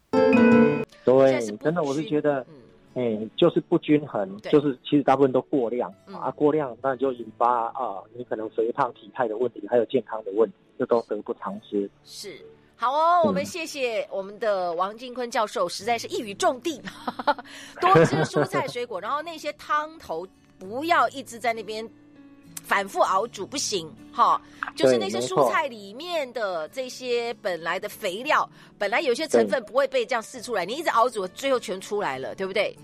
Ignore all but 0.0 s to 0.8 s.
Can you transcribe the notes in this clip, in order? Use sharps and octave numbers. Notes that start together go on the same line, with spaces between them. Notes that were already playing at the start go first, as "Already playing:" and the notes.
A#3 C4 A4 C5
A3 A#3 D#4 B4 D#7
D3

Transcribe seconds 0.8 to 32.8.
对，真的我是觉得，嗯，哎、就是不均衡，就是其实大部分都过量、嗯、啊，过量那就引发啊，你可能肥胖体态的问题，还有健康的问题，这都得不偿失。是。好哦，我们谢谢我们的王金坤教授，实在是一语中的，多吃蔬菜水果，然后那些汤头不要一直在那边。反复熬煮不行，哈，就是那些蔬菜里面的这些本来的肥料，本来有些成分不会被这样试出来，你一直熬煮，最后全出来了，对不对？